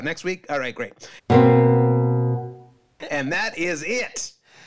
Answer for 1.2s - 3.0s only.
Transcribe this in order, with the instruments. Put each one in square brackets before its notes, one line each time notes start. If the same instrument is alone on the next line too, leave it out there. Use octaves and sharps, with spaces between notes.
[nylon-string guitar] B2 A#3 C4